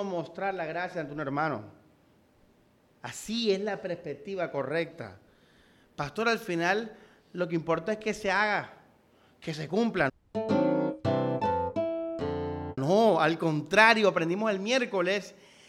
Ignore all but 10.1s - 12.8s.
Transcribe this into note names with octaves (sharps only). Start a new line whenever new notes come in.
A3
D#3 F#3 A#3 C4 D4
C3 E3 G3 D4 C5
F2 B4 A5
E4
F2 D3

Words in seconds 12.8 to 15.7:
No, al contrario, aprendimos el miércoles